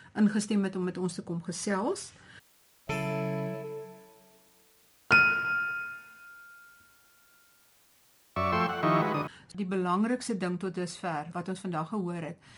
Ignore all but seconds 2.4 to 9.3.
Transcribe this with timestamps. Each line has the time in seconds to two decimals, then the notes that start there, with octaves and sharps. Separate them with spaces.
2.89 C#3 F#3 E4 A4
5.11 F6 D#7
8.36 F#2 D5 E5 C#6
8.52 F3 A3 G5 C6 C#6 E6
8.69 F#5
8.83 D#3 F3 D#4 E4 G4 C#6
9.01 G#3 F#4 B4
9.14 D3 D#6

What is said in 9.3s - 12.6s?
Die belangrikste ding tot dusver wat ons vandag gehoor het,